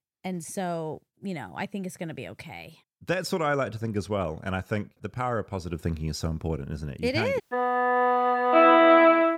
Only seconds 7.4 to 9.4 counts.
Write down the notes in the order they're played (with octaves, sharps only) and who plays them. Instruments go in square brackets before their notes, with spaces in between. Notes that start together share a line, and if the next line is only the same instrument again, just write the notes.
[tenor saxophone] B3
[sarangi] E4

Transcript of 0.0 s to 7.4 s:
and so you know, I think it's gonna be okay. That's what I like to think as well. And I think the power of positive thinking is so important, isn't it? You It can't is.